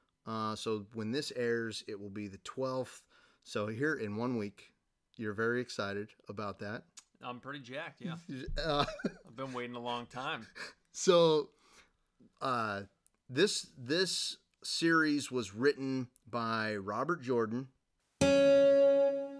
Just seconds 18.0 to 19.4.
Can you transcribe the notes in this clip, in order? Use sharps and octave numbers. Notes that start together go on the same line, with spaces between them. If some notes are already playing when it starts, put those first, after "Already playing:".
C#4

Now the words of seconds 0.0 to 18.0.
Uh, so when this airs, it will be the twelfth. So here in one week, you're very excited about that. I'm pretty jacked, yeah. Uh, I've been waiting a long time. So, uh, this this series was written by Robert Jordan,